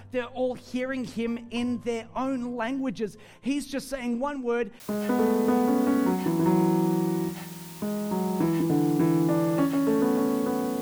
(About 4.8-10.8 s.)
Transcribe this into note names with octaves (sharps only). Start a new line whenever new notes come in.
G#3
B3
A3
B3
C#4
C#4
F#3
E3
E3
F#3
G#3
F#3
E3
E3
D3
E3
D4
C#4
C#4
A3
B3
C#4
B3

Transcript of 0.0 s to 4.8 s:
they're all hearing him in their own languages. He's just saying one word,